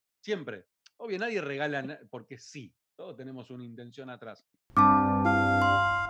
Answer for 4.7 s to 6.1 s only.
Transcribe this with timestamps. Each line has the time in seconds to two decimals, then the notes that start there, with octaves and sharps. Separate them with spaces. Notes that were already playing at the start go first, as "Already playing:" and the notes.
4.77 G2 C4 D4 A5 D6
5.25 E4 F5
5.62 C6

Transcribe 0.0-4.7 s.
siempre. Obvio, nadie regala porque sí, todos tenemos una intención atrás,